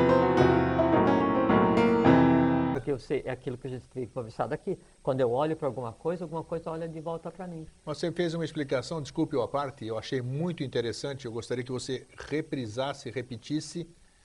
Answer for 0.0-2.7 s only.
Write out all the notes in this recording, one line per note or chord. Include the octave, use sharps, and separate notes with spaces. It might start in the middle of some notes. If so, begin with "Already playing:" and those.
Already playing: E2 C3 F3 B4
C5
F#4
E2 C3 F3 F#4
F4
E4
B1 A2 F#3 A#3 D#4
C#4
C#4
C4
B1 A2 F#3 A#3
A#3
F2 C3 E3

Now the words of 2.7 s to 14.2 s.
Porque você, é aquilo que a gente tem conversado aqui. Quando eu olho para alguma coisa, alguma coisa olha de volta para mim. Você fez uma explicação, desculpe a parte, eu achei muito interessante. Eu gostaria que você reprisasse, repetisse